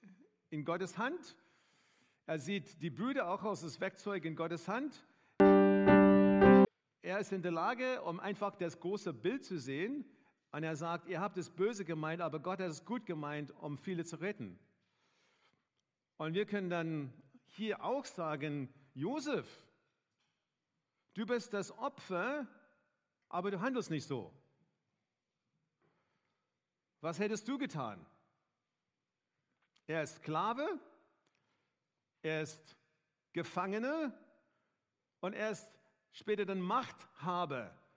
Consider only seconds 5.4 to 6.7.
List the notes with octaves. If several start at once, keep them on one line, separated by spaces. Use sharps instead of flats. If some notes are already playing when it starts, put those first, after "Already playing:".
Already playing: G3 D4 G4
G3 D4 G4
G3 C4 G4